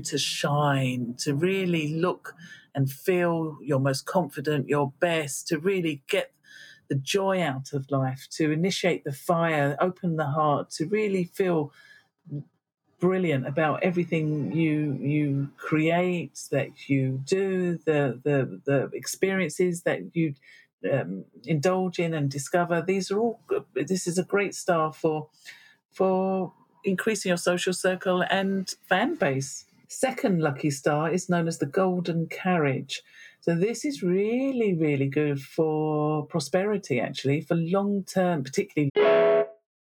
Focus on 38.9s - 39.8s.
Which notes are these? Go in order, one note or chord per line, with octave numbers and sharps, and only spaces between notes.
G#4 B4 C#5 E5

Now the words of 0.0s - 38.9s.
to shine, to really look and feel your most confident, your best, to really get the joy out of life, to initiate the fire, open the heart, to really feel brilliant about everything you you create, that you do, the the the experiences that you um, indulge in and discover. These are all. This is a great start for for increasing your social circle and fan base. Second lucky star is known as the Golden Carriage. So this is really, really good for prosperity, actually, for long term, particularly